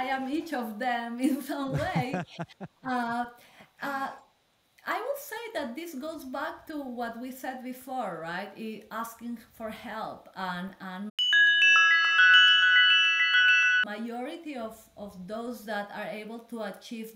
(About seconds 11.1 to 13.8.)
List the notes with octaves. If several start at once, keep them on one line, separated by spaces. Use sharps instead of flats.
F#7
G#6
G#6
E7
E6
B6
E6
F#6
F#7
F#7
F#6
B6
E7
E7
B6
F#6
E7
F#6